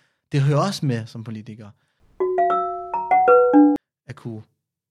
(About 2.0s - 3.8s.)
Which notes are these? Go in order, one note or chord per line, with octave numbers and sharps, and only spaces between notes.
F#4
F5
E6
A#5
F#5
B4
D4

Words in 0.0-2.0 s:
det hører også med som politiker,